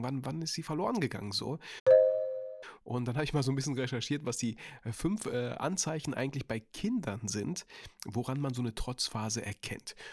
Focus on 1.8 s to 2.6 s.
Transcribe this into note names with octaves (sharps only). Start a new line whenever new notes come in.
C5 D#5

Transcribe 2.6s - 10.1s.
Und dann habe ich mal so ein bisschen recherchiert, was die äh, fünf äh, Anzeichen eigentlich bei Kindern sind, woran man so eine Trotzphase erkennt.